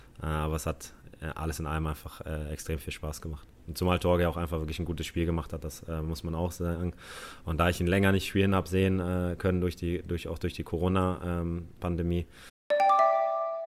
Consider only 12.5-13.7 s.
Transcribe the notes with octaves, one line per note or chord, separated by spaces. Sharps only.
D5
G5
D6
E5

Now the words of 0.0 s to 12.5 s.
Äh, aber es hat äh, alles in allem einfach äh, extrem viel Spaß gemacht. Und zumal Torge auch einfach wirklich ein gutes Spiel gemacht hat, das äh, muss man auch sagen. Und da ich ihn länger nicht spielen habe sehen können, durch die, durch, auch durch die Corona-Pandemie,